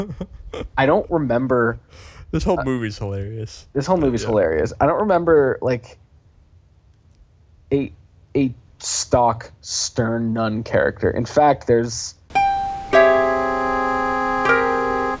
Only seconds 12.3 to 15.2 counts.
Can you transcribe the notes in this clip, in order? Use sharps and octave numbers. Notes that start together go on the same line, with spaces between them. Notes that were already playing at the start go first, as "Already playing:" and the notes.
G5
C4 G4 G#4 C#5 E5
G4 A#4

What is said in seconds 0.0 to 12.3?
I don't remember This whole uh, movie's hilarious. This whole movie's Yeah. hilarious. I don't remember like a a stock stern nun character. In fact, there's